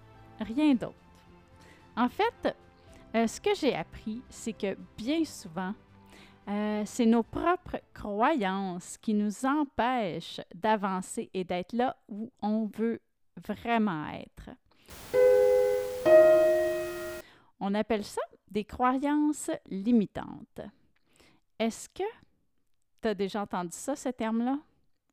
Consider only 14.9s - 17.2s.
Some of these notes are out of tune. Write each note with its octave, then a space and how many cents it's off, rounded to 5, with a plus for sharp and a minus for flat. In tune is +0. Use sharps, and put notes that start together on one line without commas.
G#4 -15 B4 +35
F4 +5 D#5 +10